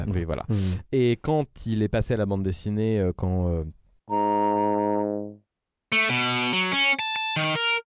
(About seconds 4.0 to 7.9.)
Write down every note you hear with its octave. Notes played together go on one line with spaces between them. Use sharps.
G#2 A#5
A3
B2
F#3
C#4
A5
A5
D#3
A#4